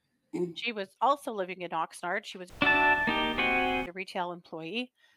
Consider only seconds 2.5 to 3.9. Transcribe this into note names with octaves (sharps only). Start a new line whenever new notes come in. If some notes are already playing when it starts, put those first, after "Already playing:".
D4 F#4 E5 A5
A#3 D#4 G4
C4 F#4 G4 F#5 G#5